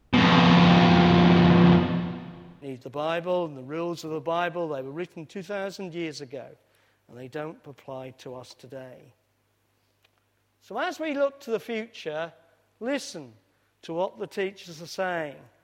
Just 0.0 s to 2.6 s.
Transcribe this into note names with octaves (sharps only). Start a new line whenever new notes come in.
F2 B2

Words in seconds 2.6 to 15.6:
need the Bible and the rules of the Bible, they were written 2,000 years ago, and they don't apply to us today. So, as we look to the future, listen to what the teachers are saying.